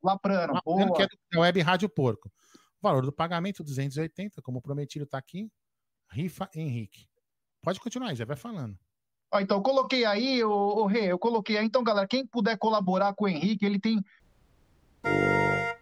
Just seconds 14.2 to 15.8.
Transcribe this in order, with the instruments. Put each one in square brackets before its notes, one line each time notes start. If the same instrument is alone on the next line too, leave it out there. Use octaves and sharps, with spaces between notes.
[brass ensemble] G1 [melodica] A#4 F5 A#5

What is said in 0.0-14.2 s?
Laprano. Laprano que é do Web Rádio Porco. O valor do pagamento, 280, como prometido, tá aqui. Rifa Henrique. Pode continuar aí, já vai falando. Então, eu coloquei aí, o, o Rê, eu coloquei aí. Então, galera, quem puder colaborar com o Henrique, ele tem